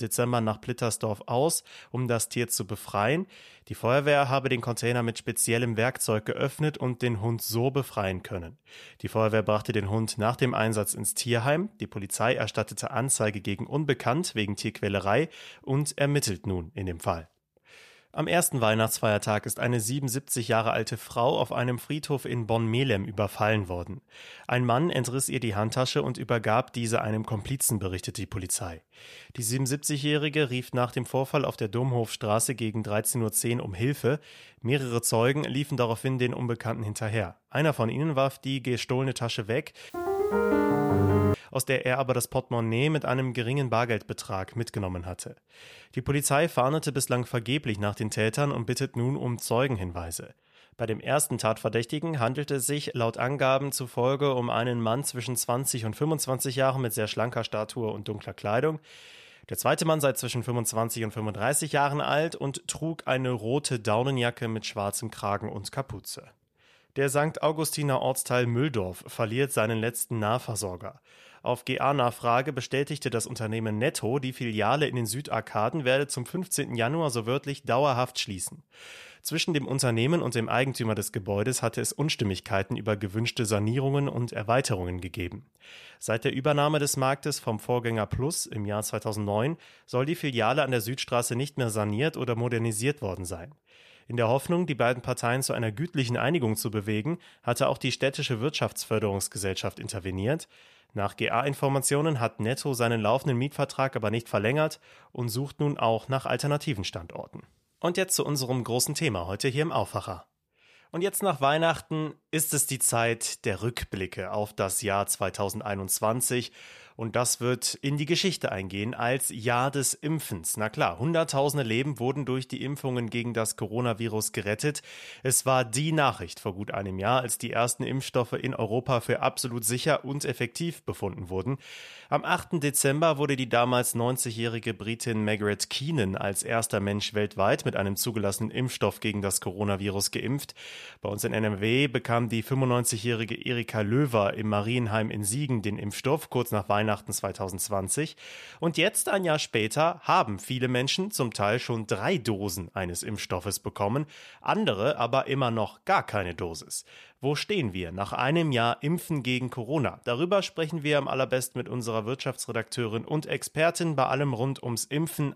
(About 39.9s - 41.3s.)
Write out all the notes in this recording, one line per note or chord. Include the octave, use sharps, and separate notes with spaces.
F4
G4
G#4
G#3 A#4
D4
D3
G2
G#3